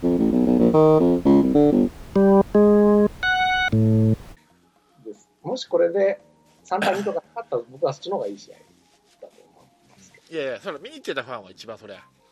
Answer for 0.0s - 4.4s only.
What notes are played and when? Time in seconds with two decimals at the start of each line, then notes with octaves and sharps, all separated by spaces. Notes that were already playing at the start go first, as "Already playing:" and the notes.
0.03 F2
0.18 A1
0.32 B1
0.47 B1
0.59 A#1
0.74 D#3
0.99 F2
1.25 C#2
1.42 C2
1.54 D3
1.72 G1
2.16 G3
2.55 G#3
3.23 F#5
3.72 A2